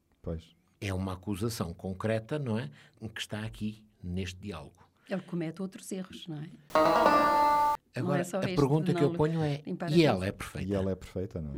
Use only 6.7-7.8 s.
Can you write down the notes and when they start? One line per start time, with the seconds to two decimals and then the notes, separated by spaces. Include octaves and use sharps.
6.75 D#3
6.85 E3
6.96 A#3
7.06 D4